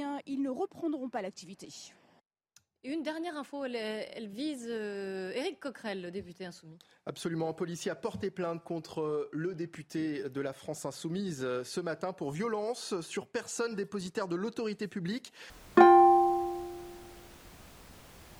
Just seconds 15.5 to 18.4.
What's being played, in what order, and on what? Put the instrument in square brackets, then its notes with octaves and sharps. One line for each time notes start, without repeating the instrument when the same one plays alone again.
[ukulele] F4 G5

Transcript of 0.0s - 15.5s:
ils ne reprendront pas l'activité une dernière info, elle, vise euh, Éric Coquerel, le député insoumis. Absolument. Un policier a porté plainte contre euh, le député de la France insoumise euh, ce matin pour violence sur personne dépositaire de l'autorité publique.